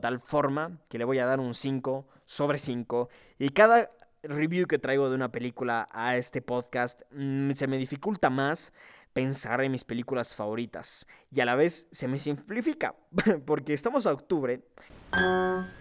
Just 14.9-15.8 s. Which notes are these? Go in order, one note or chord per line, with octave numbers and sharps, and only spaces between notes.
F#3 G6 G#6